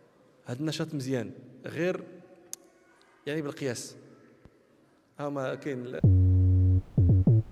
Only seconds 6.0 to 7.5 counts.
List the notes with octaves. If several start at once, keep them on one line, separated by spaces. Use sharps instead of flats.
F#2
F2
F#2
A2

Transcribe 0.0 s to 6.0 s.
هذا النشاط مزيان غير يعني بالقياس. هما كاين